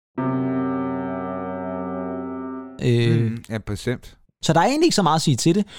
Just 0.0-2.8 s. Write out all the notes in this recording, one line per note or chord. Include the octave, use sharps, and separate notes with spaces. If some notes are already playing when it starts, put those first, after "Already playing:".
F#2 C3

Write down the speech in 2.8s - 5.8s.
Øh, mm, ja, bestemt. Så der er egentlig ikke så meget at sige til det.